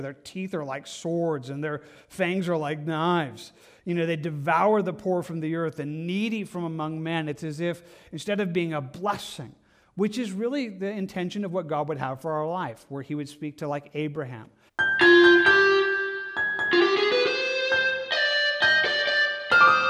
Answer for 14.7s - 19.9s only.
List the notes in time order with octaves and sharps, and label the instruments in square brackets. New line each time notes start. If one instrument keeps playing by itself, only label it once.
[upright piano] G6
[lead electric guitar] F4 [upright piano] G#6
[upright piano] G6
[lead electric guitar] G4 [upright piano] G6
[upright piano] G#6
G#6
[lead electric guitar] F4
G4
G#4
B4
C5
[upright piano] G6
[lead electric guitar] D#5
D5
[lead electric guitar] D#5 [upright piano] G6
[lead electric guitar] D5
D5
[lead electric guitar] C5 [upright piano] F6
[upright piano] D6
D#6